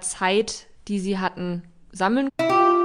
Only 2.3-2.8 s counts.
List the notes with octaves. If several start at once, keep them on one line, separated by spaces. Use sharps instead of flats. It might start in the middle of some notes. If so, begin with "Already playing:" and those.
E4
F4 G4